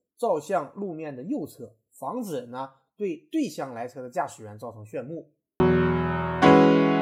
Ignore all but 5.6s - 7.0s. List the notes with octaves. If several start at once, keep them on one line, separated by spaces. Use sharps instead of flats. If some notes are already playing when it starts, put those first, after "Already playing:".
Already playing: E2 B2 F#3
E3 G#3 C#4 F#4 B4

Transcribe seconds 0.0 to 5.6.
照向路面的右侧，防止呢对对向来车的驾驶员造成眩目。